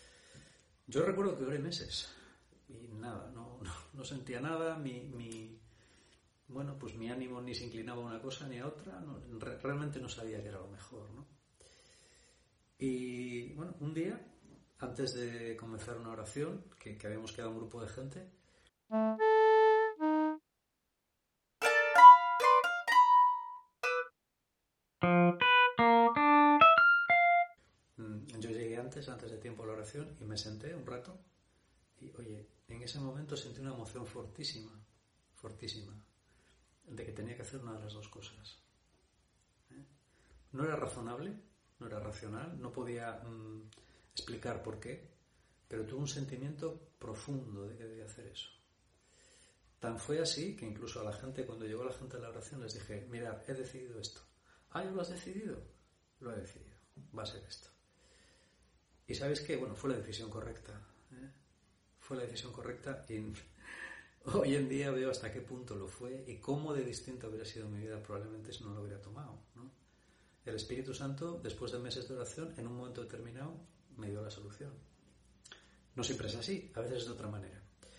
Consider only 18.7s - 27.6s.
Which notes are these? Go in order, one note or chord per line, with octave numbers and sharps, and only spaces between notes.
A3
A4
D#4
A4 A#4 D5 A5
F5 B5
B4 D5 C6
F5
A#5 B5
B4 D6 E6
F3
B4
A#3
D4
E5
F6
F5